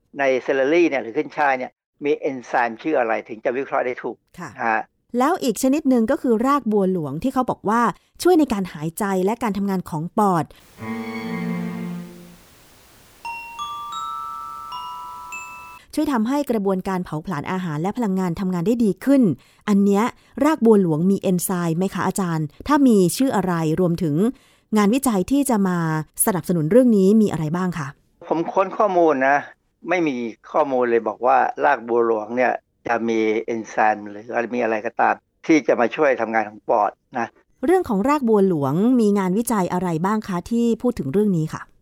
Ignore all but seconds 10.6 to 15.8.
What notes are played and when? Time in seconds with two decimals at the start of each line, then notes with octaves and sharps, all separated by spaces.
10.77 A2 A#3 C#6 C#7
11.18 F3
13.25 A#5
13.59 D6
13.92 E6
14.72 B5
15.32 E7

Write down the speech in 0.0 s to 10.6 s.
ในเซลลารี่เนี่ยหรือขึ้นช่ายเนี่ยมีเอนไซม์ชื่ออะไรถึงจะวิเคราะห์ได้ถูกค่ะฮะแล้วอีกชนิดหนึ่งก็คือรากบัวหลวงที่เขาบอกว่าช่วยในการหายใจและการทำงานของปอด